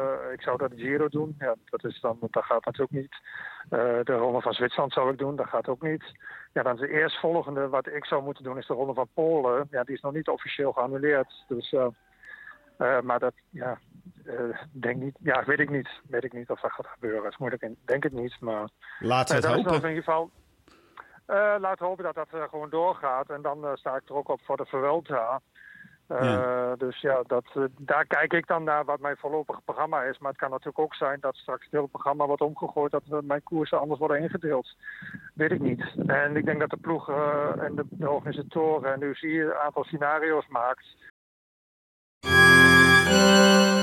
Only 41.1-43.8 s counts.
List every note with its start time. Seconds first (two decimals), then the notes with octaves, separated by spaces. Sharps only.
42.27 F2 C3 D6 G#6
43.09 G3 C5 F#6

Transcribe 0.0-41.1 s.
ik zou dat Giro doen. Ja, dat, is dan, dat gaat natuurlijk niet. De Ronde van Zwitserland zou ik doen. Dat gaat ook niet. Ja, dan de eerstvolgende wat ik zou moeten doen is de Ronde van Polen. Ja, die is nog niet officieel geannuleerd. Dus, eh, eh, maar dat, ja, eh, denk niet. Ja, weet ik niet. Weet ik niet of dat gaat gebeuren. Dat is moeilijk. in- Denk het niet. Maar eh, het dat is hopen. in ieder geval. We hopen dat dat gewoon doorgaat. En dan sta ik er ook op voor de Vuelta. Eh, Ja. Dus ja, dat, eh, daar kijk ik dan naar wat mijn voorlopige programma is. Maar het kan natuurlijk ook zijn dat straks het hele programma wordt omgegooid. Dat mijn koersen anders worden ingedeeld. Weet ik niet. En ik denk dat de ploeg eh, en de, de organisatoren en de UCI een aantal scenario's maakt.